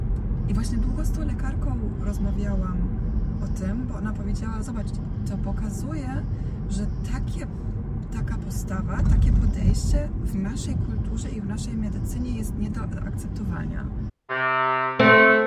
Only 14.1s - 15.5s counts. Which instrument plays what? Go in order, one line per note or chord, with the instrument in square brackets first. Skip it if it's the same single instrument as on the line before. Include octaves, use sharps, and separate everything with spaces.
[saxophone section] C3
[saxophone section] A3 [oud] C4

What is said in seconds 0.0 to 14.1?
I właśnie długo z tą lekarką rozmawiałam o tym, bo ona powiedziała, zobacz, to pokazuje, że takie, taka postawa, takie podejście w naszej kulturze i w naszej medycynie jest nie do akceptowania.